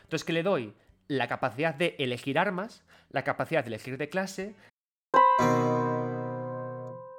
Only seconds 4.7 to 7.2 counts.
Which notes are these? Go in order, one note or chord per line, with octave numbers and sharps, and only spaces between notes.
C5 B5
B2 D#3 C4